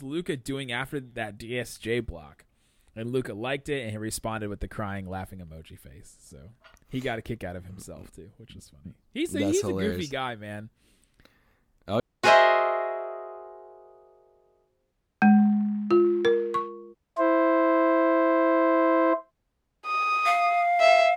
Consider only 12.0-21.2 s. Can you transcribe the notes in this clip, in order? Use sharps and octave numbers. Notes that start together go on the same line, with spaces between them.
F#4 G#4 A#4 C5 D#5 E5
G#3
F4
A#4
C#6
E4 C5
D#6
F5
E5